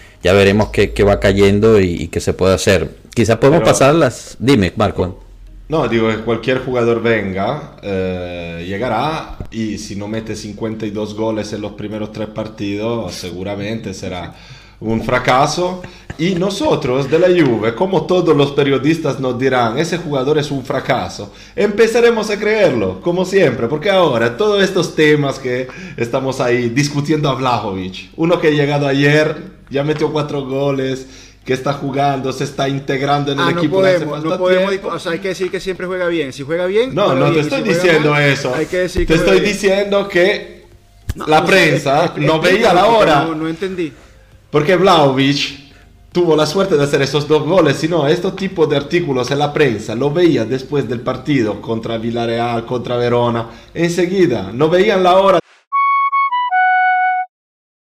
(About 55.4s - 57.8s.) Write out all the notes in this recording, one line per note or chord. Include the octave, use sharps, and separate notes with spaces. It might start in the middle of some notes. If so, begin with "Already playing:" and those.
C#6
C#6
B5
F#5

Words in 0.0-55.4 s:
ya veremos qué, va cayendo y, qué se puede hacer. Quizás podemos pasar las... Dime, Marco. No, digo que cualquier jugador venga, eh, llegará y si no mete 52 goles en los primeros tres partidos, seguramente será un fracaso. Y nosotros de la Juve, como todos los periodistas nos dirán, ese jugador es un fracaso, empezaremos a creerlo, como siempre, porque ahora todos estos temas que estamos ahí discutiendo a Vlahovic, uno que ha llegado ayer ya metió cuatro goles, que está jugando, se está integrando en el ah, equipo. No podemos, no podemos, o sea, hay que decir que siempre juega bien. Si juega bien, no, no te estoy diciendo eso. Hay que decir te estoy diciendo que la prensa no veía la hora. No, no entendí. Porque Vlaovic tuvo la suerte de hacer esos dos goles, sino estos tipos de artículos en la prensa lo veía después del partido contra Villarreal, contra Verona, enseguida, no veían la hora